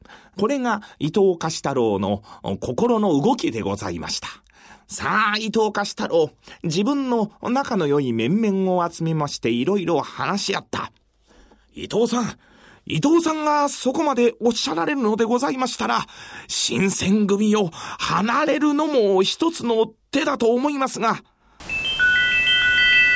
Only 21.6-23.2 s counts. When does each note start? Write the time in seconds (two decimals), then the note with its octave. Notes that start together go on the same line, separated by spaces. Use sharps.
21.69 E7
21.85 G7
22.00 F#6
22.16 B6
22.32 E7
22.47 G7
22.62 F#6
22.78 B6
22.93 E7